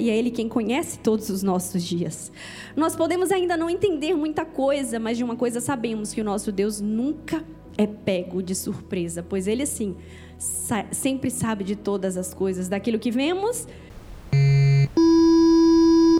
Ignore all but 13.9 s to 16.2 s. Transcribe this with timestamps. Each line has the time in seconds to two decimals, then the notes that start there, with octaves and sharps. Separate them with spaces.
14.33 C#3
14.97 E4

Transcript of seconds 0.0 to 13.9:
e é Ele quem conhece todos os nossos dias. Nós podemos ainda não entender muita coisa, mas de uma coisa sabemos: que o nosso Deus nunca é pego de surpresa, pois Ele, sim, sempre sabe de todas as coisas, daquilo que vemos